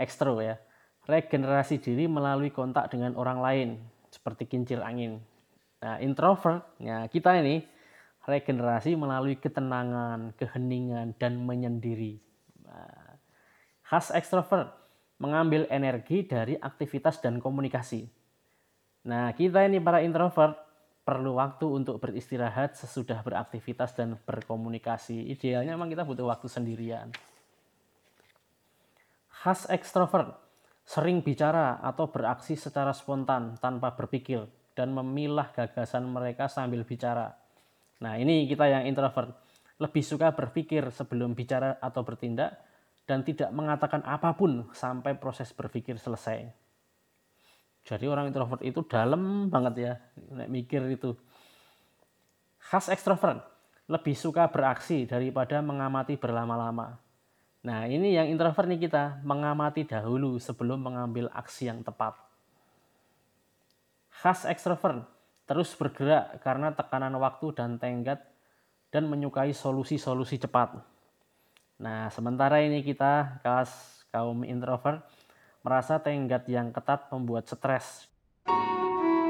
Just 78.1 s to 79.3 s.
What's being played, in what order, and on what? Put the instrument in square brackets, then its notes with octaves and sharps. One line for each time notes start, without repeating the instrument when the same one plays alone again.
[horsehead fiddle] F#4 [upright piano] A#5 C#6
[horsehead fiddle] E4